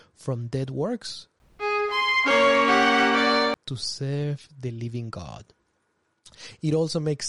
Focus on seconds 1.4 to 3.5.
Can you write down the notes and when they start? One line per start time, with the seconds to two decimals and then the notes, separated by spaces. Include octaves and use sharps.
1.60 G#4
1.91 C6
2.26 A#3 C#4 C#5
2.67 G4 F#5
3.14 D5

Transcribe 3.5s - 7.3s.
to serve the living God. It also makes